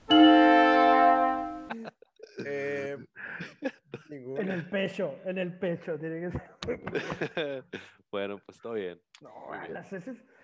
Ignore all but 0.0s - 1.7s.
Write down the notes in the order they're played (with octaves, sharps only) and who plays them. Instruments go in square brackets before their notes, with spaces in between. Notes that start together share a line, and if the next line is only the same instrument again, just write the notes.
[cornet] C4 [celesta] D#4 F#7 [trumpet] A4 [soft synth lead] F5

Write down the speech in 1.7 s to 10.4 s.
eh, En el pecho, en el pecho, tiene que ser. bueno, pues todo bien. No, bien. las heces.